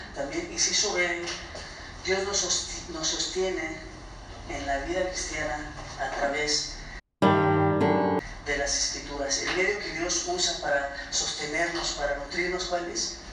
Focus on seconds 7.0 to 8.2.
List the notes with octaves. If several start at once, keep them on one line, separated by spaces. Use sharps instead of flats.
G2 D#3 G3
F#2 D3